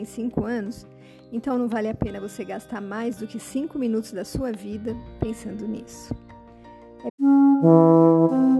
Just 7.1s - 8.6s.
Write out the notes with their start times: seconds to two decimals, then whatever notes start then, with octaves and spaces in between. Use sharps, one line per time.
7.20 C#4
7.61 E3
8.29 C4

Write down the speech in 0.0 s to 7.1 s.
cinco anos, então não vale a pena você gastar mais do que cinco minutos da sua vida pensando nisso. É